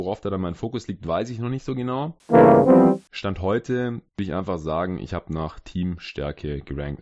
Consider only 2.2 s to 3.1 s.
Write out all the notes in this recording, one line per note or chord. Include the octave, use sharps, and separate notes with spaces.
A#1 G2 C#3 E3 A3 A#3
E3 F3 G3 B3 C4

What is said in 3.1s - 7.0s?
Stand heute will ich einfach sagen, ich habe nach Teamstärke gerankt.